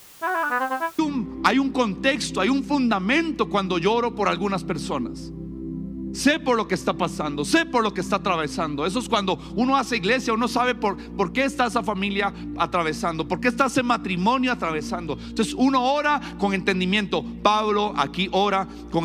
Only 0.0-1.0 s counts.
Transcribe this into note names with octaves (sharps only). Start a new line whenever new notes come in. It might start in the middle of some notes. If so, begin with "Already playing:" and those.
E4
F#4
E4
D4
B3
C4
C4
E4